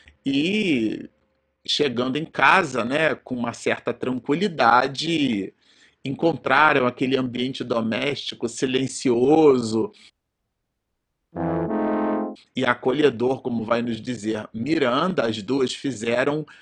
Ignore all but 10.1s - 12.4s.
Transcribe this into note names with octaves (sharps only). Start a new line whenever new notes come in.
F2 E3
G#3 A3 C4 D#4 F4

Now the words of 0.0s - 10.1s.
e chegando em casa, né, com uma certa tranquilidade, encontraram aquele ambiente doméstico silencioso